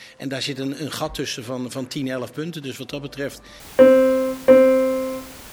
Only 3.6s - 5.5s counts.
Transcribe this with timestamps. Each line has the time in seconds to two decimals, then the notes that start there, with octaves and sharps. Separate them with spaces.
3.79 C4
4.48 C4